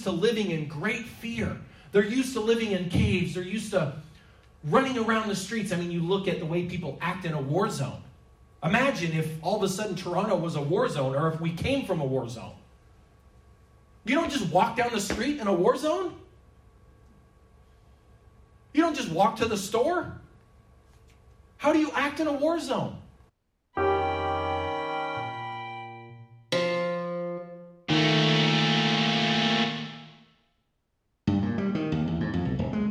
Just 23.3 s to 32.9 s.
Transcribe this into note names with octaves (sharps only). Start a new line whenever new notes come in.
F2 D#3 C#4 G4 G5 B5
A#2
F3
A#2 D#3 A3
G2
A#2
G3
D#3
D#2
E2
G#2
F2
B1
D1
G#3